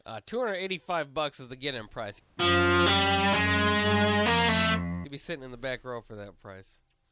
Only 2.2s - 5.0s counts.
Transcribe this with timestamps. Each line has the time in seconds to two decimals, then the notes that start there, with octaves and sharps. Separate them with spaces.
2.40 F#2 F3
2.86 G3
3.33 F#2 G#3
3.80 G2
4.26 F2 A#3
4.49 A3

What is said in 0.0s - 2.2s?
uh, 285 bucks is the get-in price.